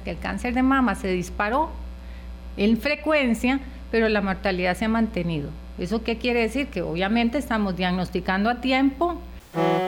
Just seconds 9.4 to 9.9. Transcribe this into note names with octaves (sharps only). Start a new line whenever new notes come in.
E3 F#3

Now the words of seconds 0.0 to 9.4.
Que el cáncer de mama se disparó en frecuencia, pero la mortalidad se ha mantenido. ¿Eso qué quiere decir? Que obviamente estamos diagnosticando a tiempo